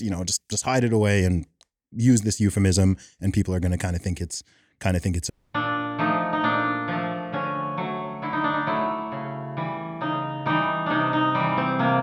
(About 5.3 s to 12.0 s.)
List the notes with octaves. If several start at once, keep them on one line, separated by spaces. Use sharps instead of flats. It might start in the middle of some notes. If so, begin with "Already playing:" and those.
A#2 D4
F3 A3 D#4
D#4
A#2 D4
F3 A3
D3 C#4
F#3 A3
D3 E4
D#4
D4
D#4
F#3 A3 E4
C#3
E3 G3
C#3 D#4
E3 G3 D#4
C3 D4 D#4
D#4
E3 G3
C4
C3 A#3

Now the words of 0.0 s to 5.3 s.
you know, just, just hide it away and use this euphemism, and people are going to kind of think it's, kind of think it's